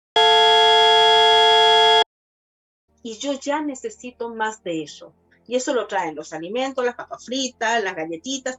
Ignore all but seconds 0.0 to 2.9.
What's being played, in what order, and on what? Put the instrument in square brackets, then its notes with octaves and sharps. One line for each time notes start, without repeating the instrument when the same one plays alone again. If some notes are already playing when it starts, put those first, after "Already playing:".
[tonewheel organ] A4 F5 G#6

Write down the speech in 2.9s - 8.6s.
y yo ya necesito más de eso. Y eso lo traen los alimentos, las papas fritas, las galletitas,